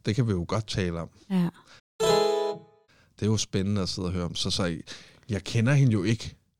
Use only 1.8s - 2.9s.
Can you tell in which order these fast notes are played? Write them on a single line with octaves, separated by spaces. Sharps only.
A4 E4 B4 G#3